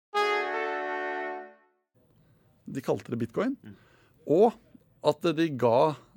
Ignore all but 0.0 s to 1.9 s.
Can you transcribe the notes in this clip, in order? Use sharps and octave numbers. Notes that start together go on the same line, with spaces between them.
A3 D4 F#4 G#4
A4